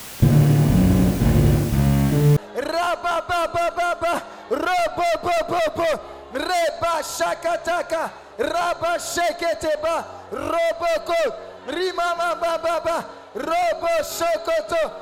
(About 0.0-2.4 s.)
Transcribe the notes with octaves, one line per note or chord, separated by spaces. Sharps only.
A2 D3 D#3 A#3
F1 A#1 F#2
G#1 D2 A#2
C#2
D3